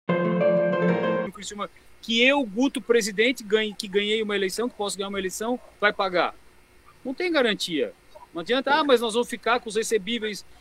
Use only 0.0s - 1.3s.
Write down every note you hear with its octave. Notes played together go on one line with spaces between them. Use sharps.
F3 C5
A3
F3 D5
F3
F3 C5
A4
A2 A#4
A2 C5